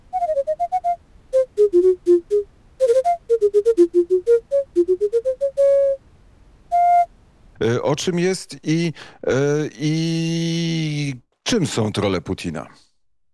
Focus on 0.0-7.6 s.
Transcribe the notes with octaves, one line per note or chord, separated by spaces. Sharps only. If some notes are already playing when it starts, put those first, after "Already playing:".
F#5
F5
D#5
C#5
D#5
F5
F#5
F5
C5
G#4
F4
F#4
F4
G#4
C5
A#4
C5
F5
A#4
G#4
G#4
A#4
F4
F4
F#4
A#4
C#5
F4
F#4
G#4
A#4
C5
C#5
C#5
F5